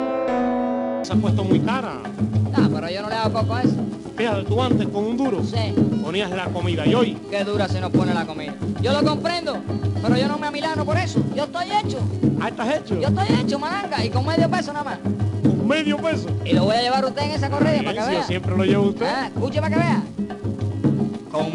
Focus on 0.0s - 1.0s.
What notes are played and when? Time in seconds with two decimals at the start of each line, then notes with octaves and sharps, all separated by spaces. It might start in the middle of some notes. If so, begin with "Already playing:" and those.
Already playing: A2 C4
0.28 B3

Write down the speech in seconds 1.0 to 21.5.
se ha puesto muy cara? Ah, pero yo no le hago coco a eso. Fíjate, tú antes con un duro Sí. ponías la comida y hoy, Qué dura se nos pone la comida. Yo lo comprendo, pero yo no me amilano por eso. Yo estoy hecho. ah, estás hecho Yo estoy hecho, malanga, y con medio peso nada más. con medio peso. Y lo voy a llevar a usted en esa corrida para que vea. siempre lo lleva usted. Ah, escuche para que vea. Con